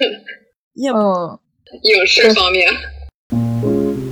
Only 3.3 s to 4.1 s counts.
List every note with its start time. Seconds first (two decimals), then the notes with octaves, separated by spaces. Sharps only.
3.32 A#2
3.63 G#3 C#4 F4
3.95 C3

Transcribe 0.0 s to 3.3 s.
也嗯，影视方面，